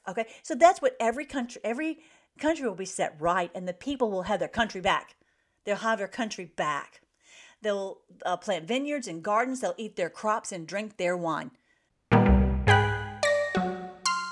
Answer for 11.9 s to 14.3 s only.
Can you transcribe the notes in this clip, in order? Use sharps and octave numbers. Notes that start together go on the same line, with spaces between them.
A#2 D#3 G3 A#3 B3
C2 G3
G#2 G#4 G5 B5 F#6
D5 A#6
F#3 F#4
C6 F6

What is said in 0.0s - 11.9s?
Okay. So that's what every country, every country will be set right, and the people will have their country back. They'll have their country back. They'll uh, plant vineyards and gardens. They'll eat their crops and drink their wine.